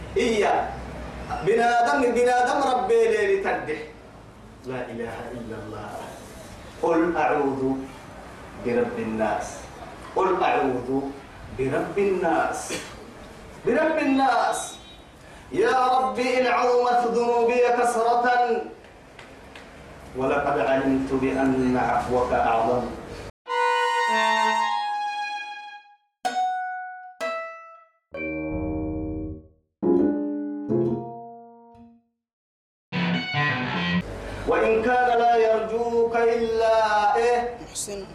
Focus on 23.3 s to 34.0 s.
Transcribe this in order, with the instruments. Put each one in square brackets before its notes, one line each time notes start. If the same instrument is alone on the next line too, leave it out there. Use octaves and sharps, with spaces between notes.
[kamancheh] B4 [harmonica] A#5 C6
[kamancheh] A3 A5
G#5
[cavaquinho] F#5
E5
[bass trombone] D#2 [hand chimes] C#5 D7
[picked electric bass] D#1 F#2
[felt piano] F#3 G#3 C#4 E4 F4
G#3 D4
C3 E3 A3 F4 G#4
A#3
[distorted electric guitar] F2 B3
F#5
D3
B2
C2
F2 C6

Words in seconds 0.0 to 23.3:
إيا. بنادم بنادم ربي ليلي تدح. لا إله إلا الله. قل أعوذ برب الناس. قل أعوذ برب الناس. برب الناس. يا ربي إن عظمت ذنوبي كسرة ولقد علمت بأن عفوك أعظم.